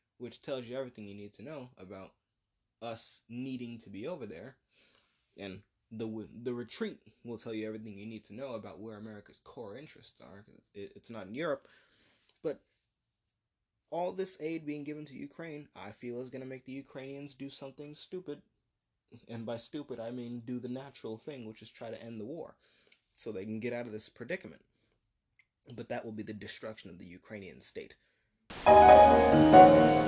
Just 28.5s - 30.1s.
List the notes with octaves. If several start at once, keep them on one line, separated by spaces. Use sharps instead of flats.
D#2 D#5 G#5
F#5
C#4 D#5 G#5
A#3
D#3
A#1 C#5 F#5
A#3